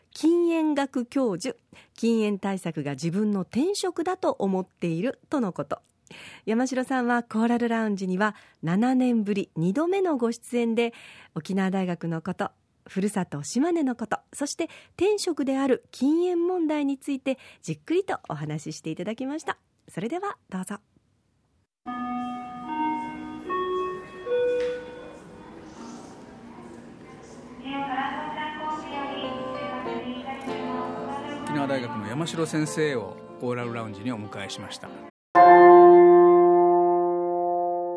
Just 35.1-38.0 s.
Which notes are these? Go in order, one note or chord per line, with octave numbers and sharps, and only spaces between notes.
F3 A5 C6